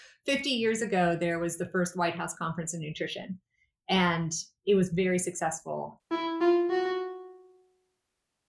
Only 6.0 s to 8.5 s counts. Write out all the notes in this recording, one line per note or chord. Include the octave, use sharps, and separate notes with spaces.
E4
F4
F#4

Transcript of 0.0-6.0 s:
50 years ago, there was the first White House Conference in Nutrition, and it was very successful.